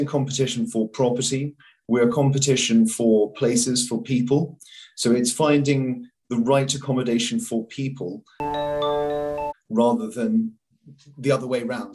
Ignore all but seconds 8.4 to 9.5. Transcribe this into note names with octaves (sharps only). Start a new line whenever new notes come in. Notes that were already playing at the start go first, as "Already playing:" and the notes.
Already playing: D3 A5
D5
D6
D5
A5